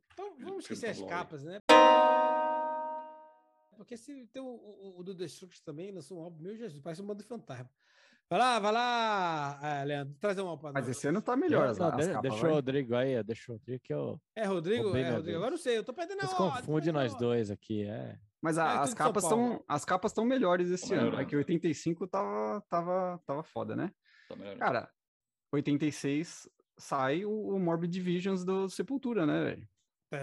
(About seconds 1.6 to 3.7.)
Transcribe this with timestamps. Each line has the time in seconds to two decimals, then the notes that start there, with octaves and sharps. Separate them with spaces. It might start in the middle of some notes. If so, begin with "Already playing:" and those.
1.69 B3 C4 D#4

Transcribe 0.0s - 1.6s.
Então vamos esquecer as Glory. capas, né?